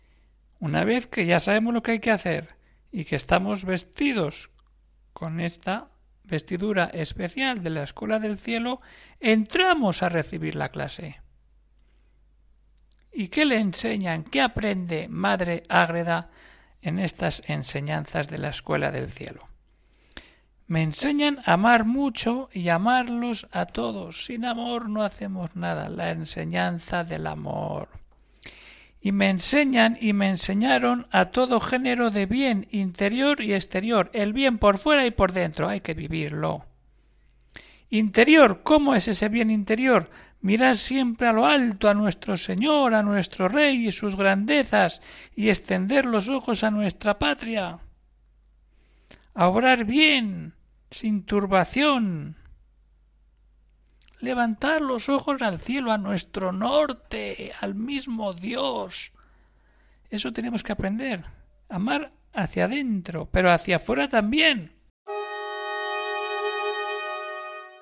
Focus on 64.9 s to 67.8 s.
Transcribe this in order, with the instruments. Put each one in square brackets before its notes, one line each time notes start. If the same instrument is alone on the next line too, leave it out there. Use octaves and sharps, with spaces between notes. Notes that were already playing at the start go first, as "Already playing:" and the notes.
[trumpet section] F#4 D#5 [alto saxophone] G#4